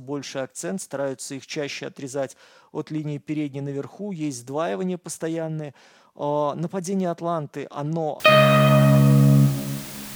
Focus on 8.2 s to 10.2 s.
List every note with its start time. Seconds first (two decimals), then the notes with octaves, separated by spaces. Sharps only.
8.26 C#2 D#5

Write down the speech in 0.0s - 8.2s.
больше акцент, стараются их чаще отрезать от линии передней наверху, есть сдваивание постоянное. А, нападение Атланты, оно